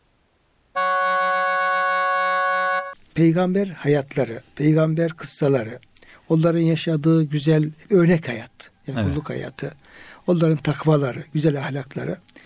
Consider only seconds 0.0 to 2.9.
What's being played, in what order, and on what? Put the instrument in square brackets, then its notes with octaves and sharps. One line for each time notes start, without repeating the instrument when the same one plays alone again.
[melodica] C#5 F#5